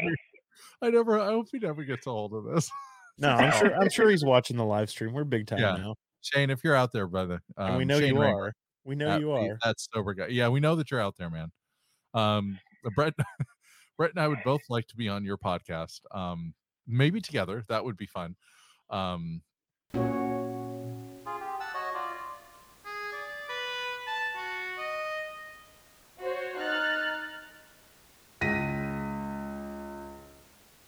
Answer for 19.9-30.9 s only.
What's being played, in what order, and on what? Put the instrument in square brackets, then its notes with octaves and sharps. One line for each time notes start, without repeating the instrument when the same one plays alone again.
[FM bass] A#2 [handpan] C#4 F#4 C#5
[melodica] F4 G#4
G4
F#5 A5 E6
F#4 C#5 D#5
F4 D5
[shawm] G#4
D5
B4
A5
F#4
D#5
[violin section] F#4 C5 C#5
D#4 F6 F#6 A6
[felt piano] C#2 A#6 B6 D#7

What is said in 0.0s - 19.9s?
never- I never. I hope he never gets a hold of this. no, I'm sure I'm sure he's watching the live stream. We're big time Yeah. now. Shane, if you're out there, brother, And we um, know Shane you Wrangler, are. We know that- you are. That sober guy. Yeah, we know that you're out there, man. Um, Brett, Brett and I would both like to be on your podcast. Um, maybe together. That would be fun. Um,